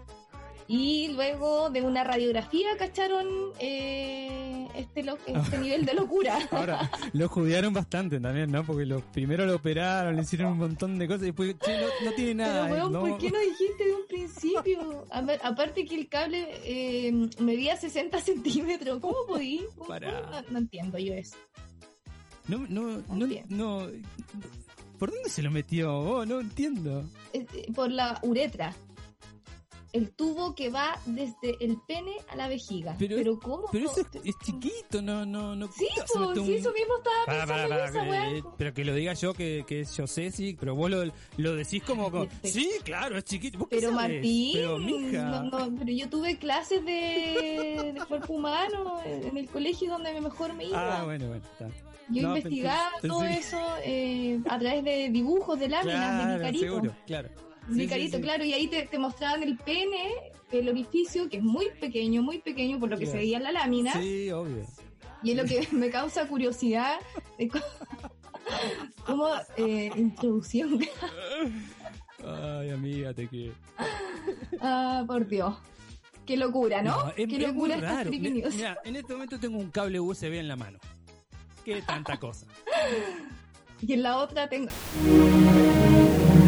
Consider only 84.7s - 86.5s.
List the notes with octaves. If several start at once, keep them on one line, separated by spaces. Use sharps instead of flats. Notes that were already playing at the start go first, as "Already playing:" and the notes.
D#2 D#3 F#3 D#4
E2 D#3 F#3
D#2 C#3 G#3
E2 D#3 F#3